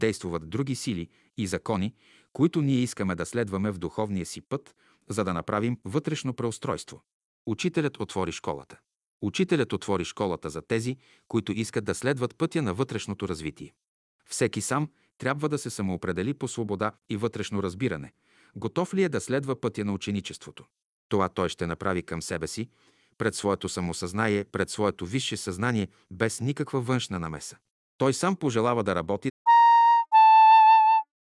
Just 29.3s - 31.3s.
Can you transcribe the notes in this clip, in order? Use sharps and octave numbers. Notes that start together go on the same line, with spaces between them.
A#5
A5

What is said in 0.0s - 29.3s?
действуват други сили и закони, които ние искаме да следваме в духовния си път, за да направим вътрешно преустройство. Учителят отвори школата. Учителят отвори школата за тези, които искат да следват пътя на вътрешното развитие. Всеки сам трябва да се самоопредели по свобода и вътрешно разбиране. Готов ли е да следва пътя на ученичеството? Това той ще направи към себе си, пред своето самосъзнание, пред своето висше съзнание, без никаква външна намеса. Той сам пожелава да работи